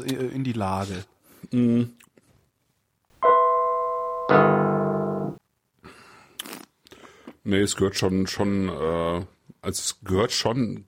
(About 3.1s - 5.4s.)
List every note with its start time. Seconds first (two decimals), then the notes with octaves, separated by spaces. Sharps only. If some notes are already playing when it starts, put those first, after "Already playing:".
3.23 B4 E5 C6
4.29 G1 D#3 B3